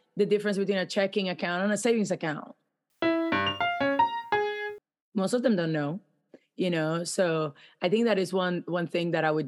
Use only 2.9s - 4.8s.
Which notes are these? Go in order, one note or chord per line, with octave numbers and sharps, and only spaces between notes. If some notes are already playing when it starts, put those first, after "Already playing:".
E4
G2
F7
F5
C#4
A#5
G#4